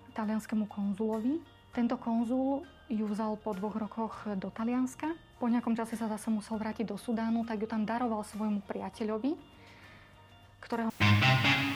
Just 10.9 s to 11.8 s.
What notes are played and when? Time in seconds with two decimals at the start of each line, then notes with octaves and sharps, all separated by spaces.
11.02 G#2
11.23 C3
11.45 C#3